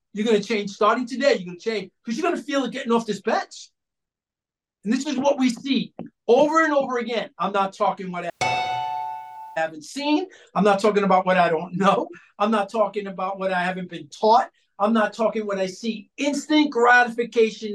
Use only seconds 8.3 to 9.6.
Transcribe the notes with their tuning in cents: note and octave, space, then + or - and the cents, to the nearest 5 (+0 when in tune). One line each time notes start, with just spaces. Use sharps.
F#5 +0 A5 +0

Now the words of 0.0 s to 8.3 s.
you're going to change. Starting today, you're going to change because you're going to feel it getting off this bench. And this is what we see over and over again. I'm not talking what I